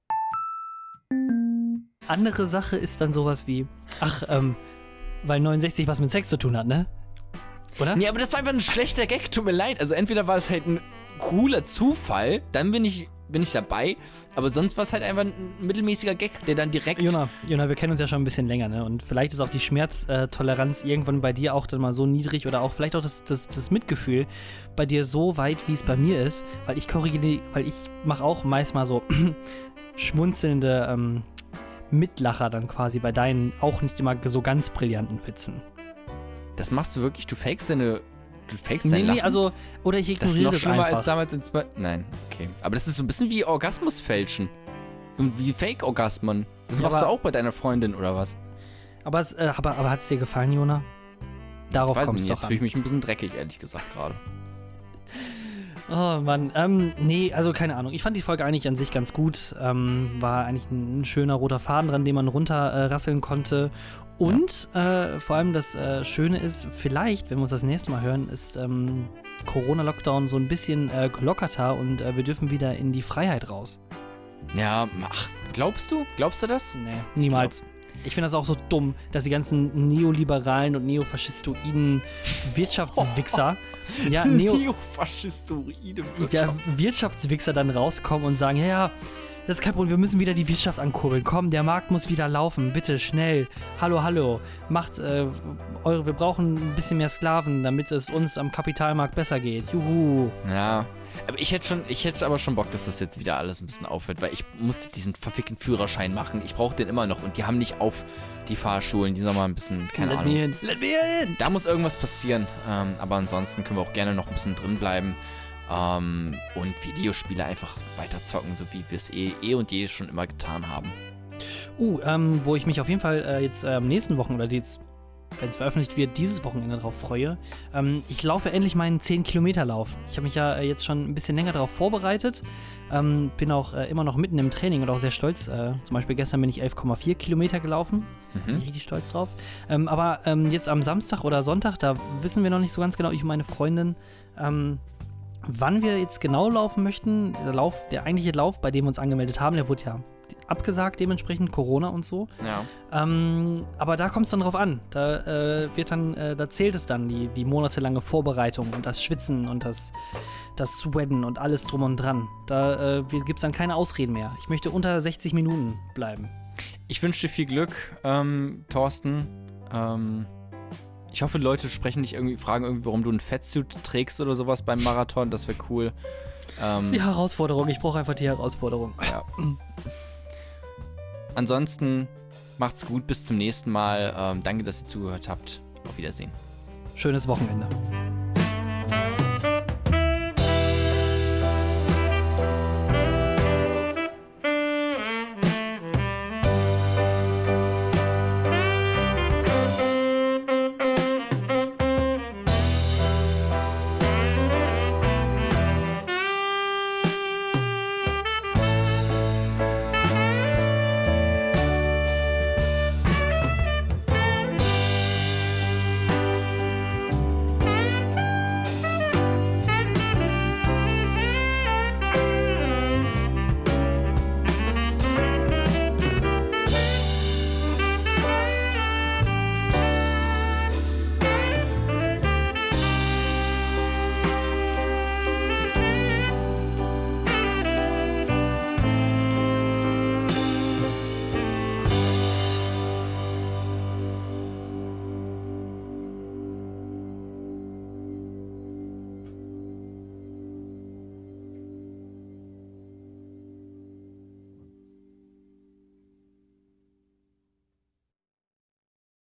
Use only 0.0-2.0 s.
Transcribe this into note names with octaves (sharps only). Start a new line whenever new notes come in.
A5
E6
C4
A#3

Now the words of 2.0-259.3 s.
andere Sache ist dann sowas wie, ach, ähm, weil 69 was mit Sex zu tun hat, ne? Oder? Nee, aber das war einfach ein schlechter Gag, tut mir leid. Also entweder war das halt ein cooler Zufall, dann bin ich, bin ich dabei, aber sonst war es halt einfach ein mittelmäßiger Gag, der dann direkt. Jona, Jona, wir kennen uns ja schon ein bisschen länger, ne? Und vielleicht ist auch die Schmerztoleranz irgendwann bei dir auch dann mal so niedrig oder auch vielleicht auch das, das, das Mitgefühl bei dir so weit, wie es bei mir ist, weil ich korrigiere, weil ich mache auch meist mal so schmunzelnde ähm, Mitlacher dann quasi bei deinen auch nicht immer so ganz brillanten Witzen. Das machst du wirklich, du fakest deine. Du fakest Nee, dein nee, Lachen? also, oder ich das ist ignoriere noch das schlimmer einfach. als damals in zwei. Nein, okay. Aber das ist so ein bisschen wie Orgasmusfälschen. So wie Fake-Orgasmen. Das machst du aber- auch bei deiner Freundin oder was? aber es, äh, aber, aber hat es dir gefallen, Jona? Darauf nicht, es jetzt fühle ich mich ein bisschen dreckig, ehrlich gesagt, gerade. Oh Mann, ähm, nee, also keine Ahnung. Ich fand die Folge eigentlich an sich ganz gut. Ähm, war eigentlich ein, ein schöner roter Faden dran, den man runterrasseln äh, konnte. Und äh, vor allem das äh, Schöne ist, vielleicht, wenn wir uns das nächste Mal hören, ist ähm, Corona-Lockdown so ein bisschen äh, gelockerter und äh, wir dürfen wieder in die Freiheit raus. Ja, ach, glaubst du? Glaubst du das? Nee, niemals. Ich finde das auch so dumm, dass die ganzen neoliberalen und neofaschistoiden Wirtschaftswichser, ja, Neo, Neofaschistoide ja, Wirtschaftswichser dann rauskommen und sagen, ja, ja, das ist kein Problem, wir müssen wieder die Wirtschaft ankurbeln. Komm, der Markt muss wieder laufen, bitte, schnell. Hallo, hallo. Macht äh, eure, wir brauchen ein bisschen mehr Sklaven, damit es uns am Kapitalmarkt besser geht. Juhu. Ja. Aber ich hätte schon, ich hätte aber schon Bock, dass das jetzt wieder alles ein bisschen aufhört, weil ich musste diesen verfickten Führerschein machen. Ich brauche den immer noch und die haben nicht auf die Fahrschulen, die sollen mal ein bisschen, keine Let Ahnung. me in. Let me in. Da muss irgendwas passieren. Ähm, aber ansonsten können wir auch gerne noch ein bisschen drin bleiben. Ähm, und Videospiele einfach weiter zocken, so wie wir es eh, eh und je schon immer getan haben. Uh, ähm, wo ich mich auf jeden Fall äh, jetzt äh, am nächsten Wochen oder jetzt, wenn es veröffentlicht wird, dieses Wochenende drauf freue. Ähm, ich laufe endlich meinen 10-Kilometer-Lauf. Ich habe mich ja äh, jetzt schon ein bisschen länger darauf vorbereitet. Ähm, bin auch äh, immer noch mitten im Training und auch sehr stolz. Äh, zum Beispiel gestern bin ich 11,4 Kilometer gelaufen. Bin Mhm. ich richtig stolz drauf. Ähm, aber ähm, jetzt am Samstag oder Sonntag, da wissen wir noch nicht so ganz genau, ich und meine Freundin, ähm, wann wir jetzt genau laufen möchten. Der Lauf, der eigentliche Lauf, bei dem wir uns angemeldet haben, der wurde ja abgesagt, dementsprechend Corona und so. Ja. Ähm, aber da kommt es dann drauf an. Da äh, wird dann, äh, da zählt es dann, die, die monatelange Vorbereitung und das Schwitzen und das, das Sweaten und alles drum und dran. Da äh, gibt es dann keine Ausreden mehr. Ich möchte unter 60 Minuten bleiben. Ich wünsche dir viel Glück, ähm, Thorsten. Ähm, ich hoffe, Leute sprechen dich irgendwie, fragen irgendwie, warum du einen Fettsuit trägst oder sowas beim Marathon. Das wäre cool. Ähm, Die Herausforderung, ich brauche einfach die Herausforderung. Ja. Ansonsten macht's gut, bis zum nächsten Mal. Ähm, danke, dass ihr zugehört habt. Auf Wiedersehen. Schönes Wochenende.